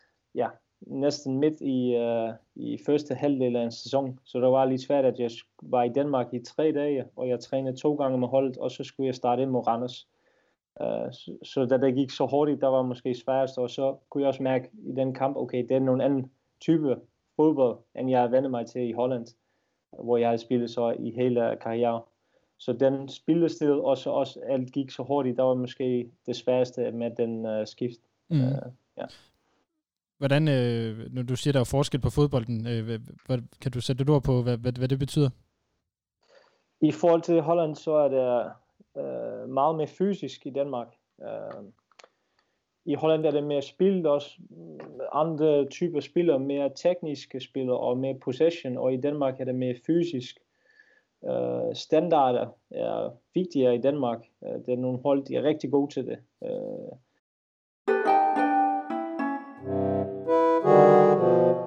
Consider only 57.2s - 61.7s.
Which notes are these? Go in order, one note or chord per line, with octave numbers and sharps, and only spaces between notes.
G4 A4 B4
D#4 G5 A5
D4 B4 G5
E4
C#4
G2 C3
E4 B4
D3 D#3 G3 F#4 G#4
B2 F3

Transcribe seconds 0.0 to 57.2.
ja, næsten midt i, uh, i første halvdel af en sæson. Så det var lidt svært, at jeg var i Danmark i tre dage, og jeg trænede to gange med holdet, og så skulle jeg starte ind mod Randers. Uh, så, så da det gik så hurtigt, der var måske sværest, og så kunne jeg også mærke i den kamp, okay, det er nogen anden type fodbold, end jeg har vendt mig til i Holland, hvor jeg har spillet så i hele karrieren. Så den spillestil, og så også alt gik så hurtigt, der var måske det sværeste med den uh, skift. Mm. Uh, ja. Hvordan, øh, når du siger, der er forskel på fodbolden, øh, hvad, kan du sætte et ord på, hvad, hvad, hvad det betyder? I forhold til Holland, så er det øh, meget mere fysisk i Danmark. Øh, I Holland er det mere spillet også, andre typer spillere, mere tekniske spillere og mere possession, og i Danmark er det mere fysisk. Øh, standarder er vigtigere i Danmark. Øh, det er nogle hold, de er rigtig gode til det. Øh,